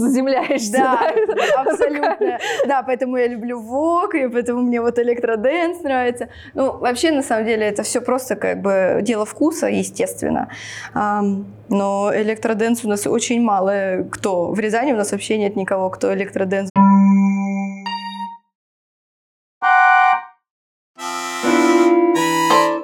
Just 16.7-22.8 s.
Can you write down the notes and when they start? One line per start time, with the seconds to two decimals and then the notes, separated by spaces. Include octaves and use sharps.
16.76 G3
17.86 A#5
19.63 F#5 G5 A#5 C6 D6 F#6
20.99 F3 C4 E5
21.43 B3 D4 E4 F4
21.66 F4
22.15 E3 G#5 A#5 B5
22.50 A4 C5 D5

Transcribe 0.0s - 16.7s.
заземляешься. да, абсолютно. Да, поэтому я люблю вок, и поэтому мне вот электроденс нравится. Ну, вообще, на самом деле, это все просто как бы дело вкуса, естественно. Но электроденс у нас очень мало кто. В Рязани у нас вообще нет никого, кто электроденс